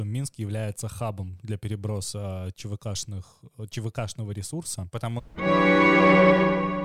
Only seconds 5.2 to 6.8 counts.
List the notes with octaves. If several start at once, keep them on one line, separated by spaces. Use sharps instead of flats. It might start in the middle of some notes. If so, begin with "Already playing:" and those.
E3 F#3 D4 G4 B4 C#5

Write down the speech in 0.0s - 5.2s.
Минск является хабом для переброса ЧВКшных, ЧВКшного ресурса, потому